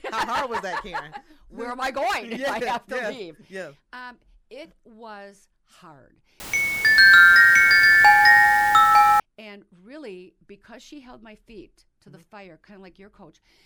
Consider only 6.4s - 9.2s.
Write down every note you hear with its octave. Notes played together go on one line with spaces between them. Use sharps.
C#7
A6
G6
F6
A#6
C#7
A6
A6
G#5
A#6
E6
G#5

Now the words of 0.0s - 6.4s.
How hard was that, Karen? Where am I going if yes, I have to yes, leave? Yes. Um, It was hard.